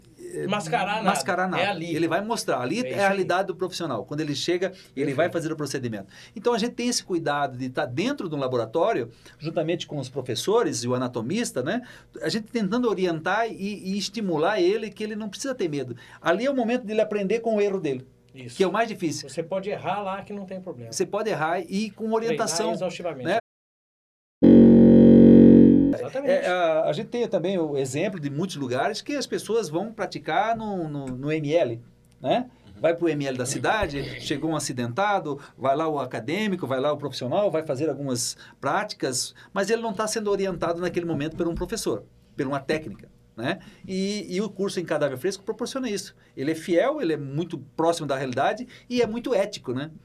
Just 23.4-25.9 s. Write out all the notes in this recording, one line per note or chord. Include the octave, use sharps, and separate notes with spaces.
F#1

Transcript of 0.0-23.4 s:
Mascarar nada. mascarar nada. É ali. Ele vai mostrar. Ali É é, a realidade do profissional. Quando ele chega, ele vai fazer o procedimento. Então a gente tem esse cuidado de estar dentro de um laboratório, juntamente com os professores e o anatomista, né? A gente tentando orientar e, e estimular ele que ele não precisa ter medo. Ali é o momento dele aprender com o erro dele, Isso. que é o mais difícil. Você pode errar lá que não tem problema. Você pode errar e com orientação. Exaustivamente, né?